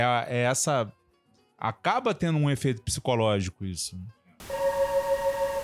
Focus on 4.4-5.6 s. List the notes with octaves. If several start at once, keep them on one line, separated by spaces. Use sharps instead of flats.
C#5 A#5